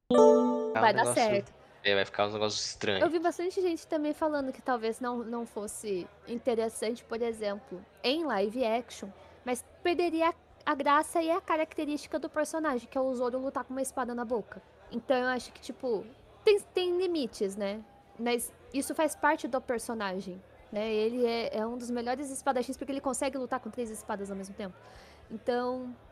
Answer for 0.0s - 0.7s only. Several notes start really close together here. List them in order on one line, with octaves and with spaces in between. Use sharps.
B3 D5 A4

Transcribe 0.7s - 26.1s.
Não vai um dar negócio... certo. É, vai ficar um negócio estranho. Eu vi bastante gente também falando que talvez não, não fosse interessante, por exemplo, em live action, mas perderia a graça e a característica do personagem, que é o Zoro lutar com uma espada na boca. Então eu acho que, tipo, tem, tem limites, né? Mas isso faz parte do personagem. Né? Ele é, é um dos melhores espadachins porque ele consegue lutar com três espadas ao mesmo tempo. Então,